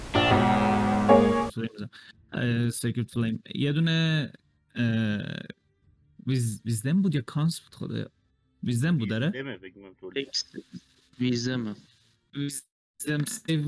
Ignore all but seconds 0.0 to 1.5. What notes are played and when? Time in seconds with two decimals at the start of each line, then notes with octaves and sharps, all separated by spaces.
0.15 A#1 D4
0.31 B1 G#2
1.09 A#3 G#4 C#5